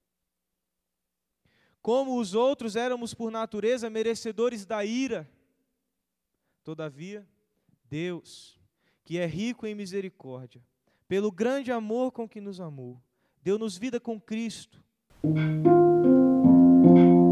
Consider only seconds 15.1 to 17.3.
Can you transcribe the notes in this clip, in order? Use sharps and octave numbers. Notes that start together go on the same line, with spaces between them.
D#3
F4
C4
F2
F3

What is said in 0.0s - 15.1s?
Como os outros éramos por natureza merecedores da ira. Todavia, Deus, que é rico em misericórdia, pelo grande amor com que nos amou, deu-nos vida com Cristo,